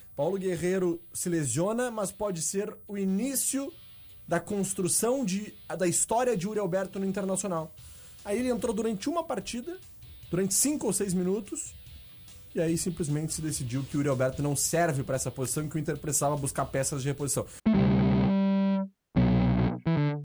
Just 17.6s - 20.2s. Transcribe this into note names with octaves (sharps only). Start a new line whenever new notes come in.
A3
D2 C3 G3
C2 B2 F#3
E3
D3